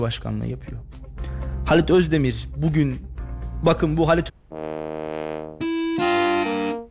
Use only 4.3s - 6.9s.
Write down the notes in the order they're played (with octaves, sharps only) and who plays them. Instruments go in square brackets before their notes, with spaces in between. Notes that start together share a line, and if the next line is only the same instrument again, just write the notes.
[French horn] D#2
[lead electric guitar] E4
[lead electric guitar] D4 G5 [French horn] F4
[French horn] A#3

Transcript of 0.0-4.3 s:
başkanlığı yapıyor. Halit Özdemir bugün bakın bu Halit